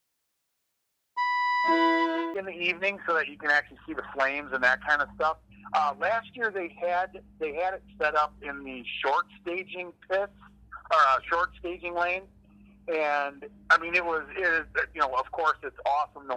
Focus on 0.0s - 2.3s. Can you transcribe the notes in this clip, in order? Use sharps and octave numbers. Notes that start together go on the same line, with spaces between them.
B5
E4 B4